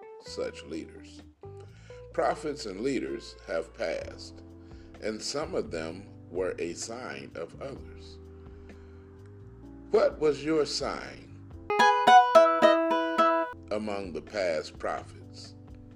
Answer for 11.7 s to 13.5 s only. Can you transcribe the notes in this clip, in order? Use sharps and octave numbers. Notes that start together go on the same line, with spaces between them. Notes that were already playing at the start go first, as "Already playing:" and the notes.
Already playing: G#4
B4 G#5
B4 F#5
E4 E5
E4 D#5
B4
E4 E5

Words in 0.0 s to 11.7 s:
such leaders. Prophets and leaders have passed, and some of them were a sign of others. What was your sign